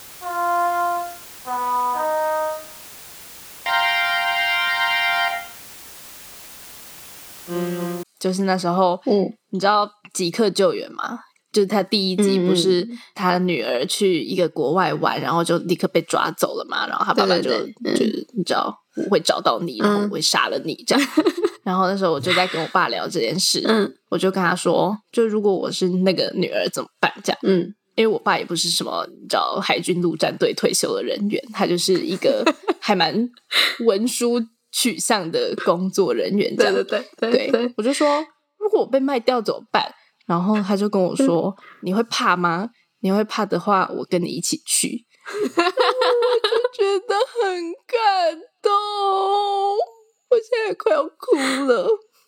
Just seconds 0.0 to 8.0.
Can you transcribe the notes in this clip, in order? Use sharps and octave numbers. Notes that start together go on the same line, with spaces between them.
F4
B3
D#4
F5 G5 A#5 C6
F3 F#3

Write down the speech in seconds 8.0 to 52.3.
就是那时候，嗯，你知道即刻救援吗？就是他第一集不是他女儿去一个国外玩，然后就立刻被抓走了嘛，然后他爸爸就就是你知道我会找到你，然后我会杀了你这样。然后那时候我就在跟我爸聊这件事，嗯，我就跟他说，就如果我是那个女儿怎么办？这样，嗯，因为我爸也不是什么你知道海军陆战队退休的人员，他就是一个还蛮文书取向的工作人员，这样，对对对对，我就说，如果我被卖掉怎么办？然后他就跟我说，你会怕吗？你会怕的话，我跟你一起去，我就觉得很感动。我现在快要哭了，